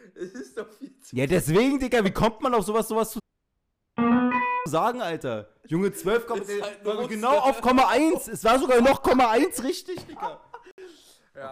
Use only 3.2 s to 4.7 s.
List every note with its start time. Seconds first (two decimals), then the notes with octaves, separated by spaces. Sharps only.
3.98 A#3
4.11 B3
4.31 B4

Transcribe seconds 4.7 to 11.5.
sagen, Alter? Junge, 12, Ist halt genau auf Komma 1. Es war sogar noch Komma 1 richtig, Digga. Ja.